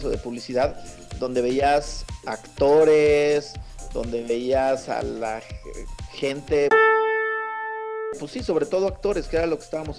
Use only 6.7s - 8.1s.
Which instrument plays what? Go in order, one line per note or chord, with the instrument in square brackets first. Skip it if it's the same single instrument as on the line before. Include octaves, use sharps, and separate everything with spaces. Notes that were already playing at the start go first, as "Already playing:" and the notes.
[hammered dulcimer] A4